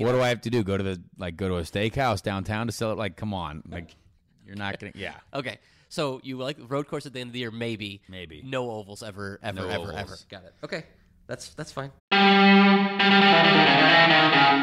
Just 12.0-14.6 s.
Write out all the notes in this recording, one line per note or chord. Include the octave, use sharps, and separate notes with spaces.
G3
G3
G3
G3
E3
G3
D#3
C#3
D#3
E3
D#3
C#3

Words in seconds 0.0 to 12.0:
what do I have to do? Go to the like go to a steakhouse downtown to sell it? Like, come on, like you're not gonna. Yeah, Okay, so you like the road course at the end of the year? Maybe, Maybe. no ovals ever, ever, No ever, ovals. ever. Got it. Okay, that's that's fine.